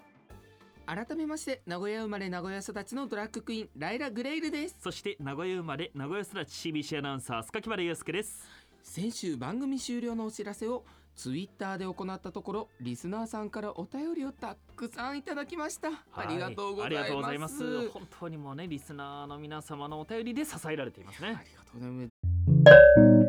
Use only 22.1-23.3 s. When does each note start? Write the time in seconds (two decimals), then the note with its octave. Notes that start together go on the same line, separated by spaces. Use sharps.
22.24 F2
22.48 C#3 E3
22.66 D5
22.71 C2 C#5
22.96 A#2 G3 B3 D#4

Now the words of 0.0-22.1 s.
改めまして名古屋生まれ名古屋育ちのドラッグクイーンライラ・グレイルです。そして名古屋生まれ名古屋育ち CBC アナウンサー須垣原祐介です。先週番組終了のお知らせをツイッターで行ったところリスナーさんからお便りをたくさんいただきました、ありがとうございます。ありがとうございます。本当にもうねリスナーの皆様のお便りで支えられていますあねりがとうございます。